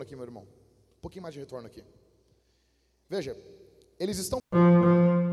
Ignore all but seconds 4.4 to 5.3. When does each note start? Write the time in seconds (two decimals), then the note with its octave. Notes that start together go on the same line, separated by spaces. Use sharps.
4.53 F3
4.84 F3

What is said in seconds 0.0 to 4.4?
aqui, meu irmão pouquinho mais de retorno aqui. Veja, eles estão